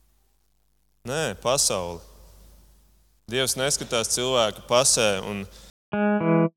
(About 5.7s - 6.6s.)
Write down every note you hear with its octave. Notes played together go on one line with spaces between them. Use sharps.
G#3
E3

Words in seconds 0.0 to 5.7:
Nē, pasauli. Dievs neskatās cilvēku pasē un